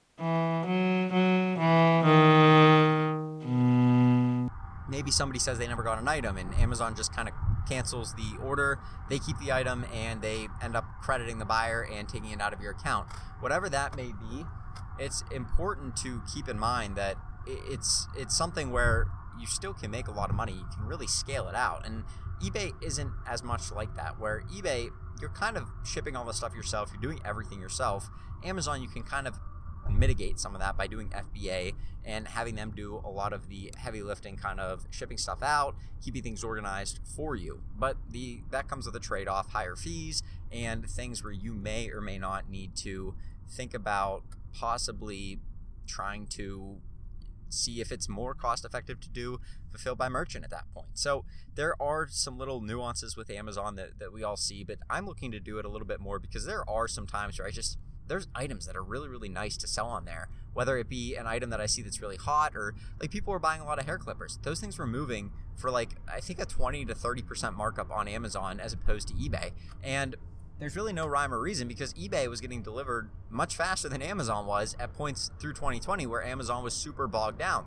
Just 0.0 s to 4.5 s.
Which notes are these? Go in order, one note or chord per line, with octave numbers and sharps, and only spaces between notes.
E3
F#3
F#3
E3
D#3
B2